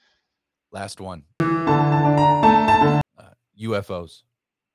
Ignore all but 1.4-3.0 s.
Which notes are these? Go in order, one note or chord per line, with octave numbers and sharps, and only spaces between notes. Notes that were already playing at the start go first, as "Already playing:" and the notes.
Already playing: E3
D3 A5
A5
D4
A#5
A3 A5
A5
D3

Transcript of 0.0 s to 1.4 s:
last one.